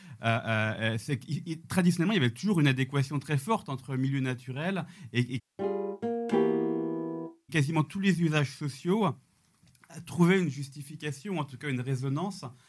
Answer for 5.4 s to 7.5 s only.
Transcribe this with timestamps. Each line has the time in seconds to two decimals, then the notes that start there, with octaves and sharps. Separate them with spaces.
5.59 G3 F4 G#4
6.02 A#3
6.31 E3 A#3 B3 F#4 G4